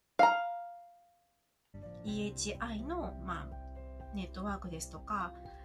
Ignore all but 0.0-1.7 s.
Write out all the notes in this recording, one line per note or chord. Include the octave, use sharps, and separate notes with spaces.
F5 A#5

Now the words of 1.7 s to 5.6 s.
EHI の、まあ、ネットワークですとか